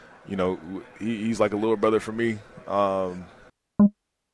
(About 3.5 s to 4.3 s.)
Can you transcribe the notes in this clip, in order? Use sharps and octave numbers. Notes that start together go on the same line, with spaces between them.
G#3